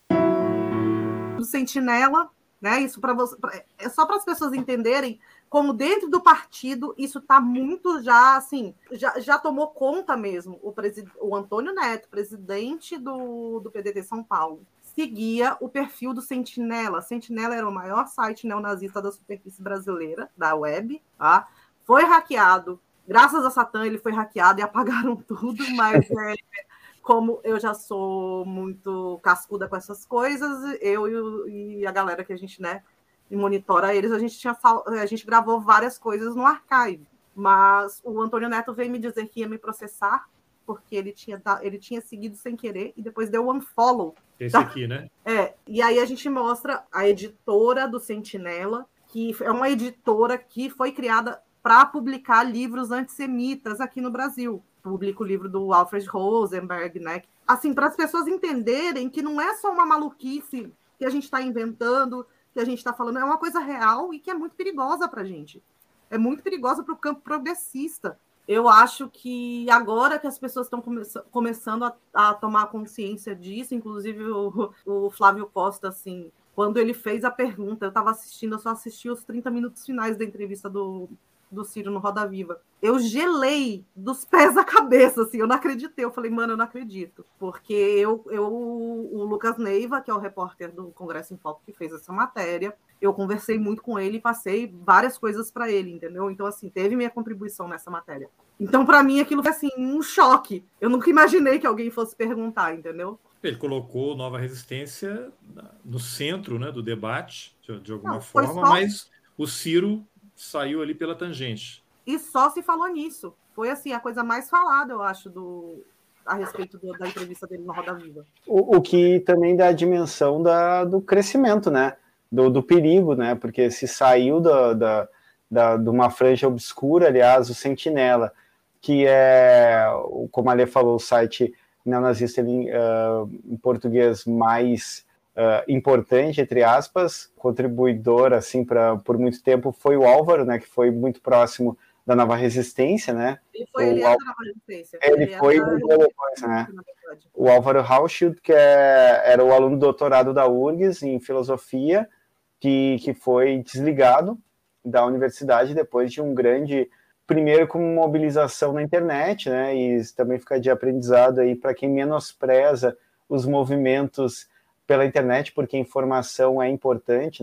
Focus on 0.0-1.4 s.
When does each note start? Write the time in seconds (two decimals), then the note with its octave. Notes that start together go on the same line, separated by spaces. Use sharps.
0.10 F#3 E4
0.40 A2
0.71 A2
1.01 A2